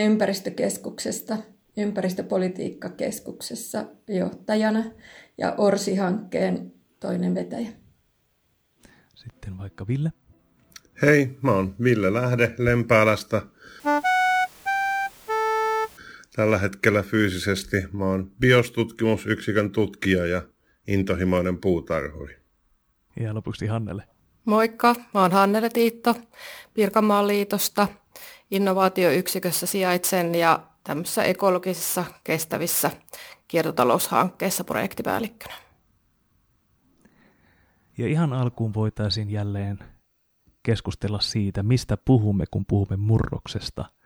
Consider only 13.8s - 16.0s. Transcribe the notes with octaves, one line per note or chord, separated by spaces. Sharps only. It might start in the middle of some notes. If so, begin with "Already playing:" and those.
D4
F#5
G5
A4